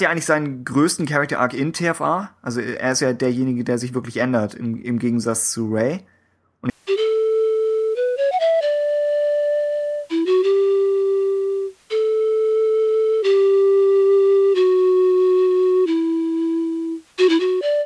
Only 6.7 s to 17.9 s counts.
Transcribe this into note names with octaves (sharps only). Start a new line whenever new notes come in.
G4
A4
B4
C#5
F#5
E5
D5
E4
F#4
G4
A4
G4
F#4
E4
F#4
E4
F#4
D5